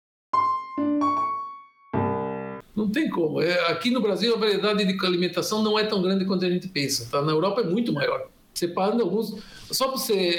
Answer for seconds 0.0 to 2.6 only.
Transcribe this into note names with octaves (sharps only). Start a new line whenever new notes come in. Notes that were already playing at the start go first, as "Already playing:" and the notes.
C6
D4
C#6
C#6
C2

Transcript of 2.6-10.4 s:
Não tem como. É, aqui no Brasil, a variedade de alimentação não é tão grande quanto a gente pensa. Tá? Na Europa é muito maior. Separando alguns. Só para você.